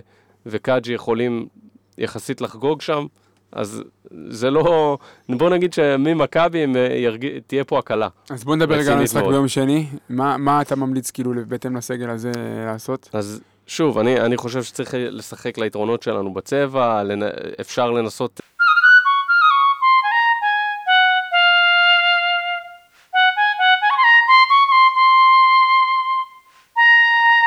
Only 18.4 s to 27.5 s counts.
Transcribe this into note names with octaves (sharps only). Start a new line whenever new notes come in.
F6
D#6
F6
F#6
C#6
F6
D#6
C#6
C6
G#5
A#5
G#5
F#5
F5
F#5
G#5
F#5
G#5
C#6
C6
A#5
C6
C#6
C#6
C6
C6
A#5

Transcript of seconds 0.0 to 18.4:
וקאג'י יכולים יחסית לחגוג שם, אז זה לא, בוא נגיד שממכבי אה, ירג... תהיה פה הקלה. אז בוא נדבר רגע על המשחק. ביום שני. מה מה אתה ממליץ כאילו בהתאם לסגל הזה לעשות? אז שוב, אני, אני חושב שצריך לשחק ליתרונות שלנו בצבע, לנ... אפשר לנסות